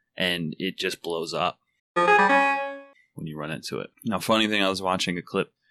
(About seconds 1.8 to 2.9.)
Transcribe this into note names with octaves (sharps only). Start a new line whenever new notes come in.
F3
G#4
G3
C#4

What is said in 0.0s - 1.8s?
and it just blows up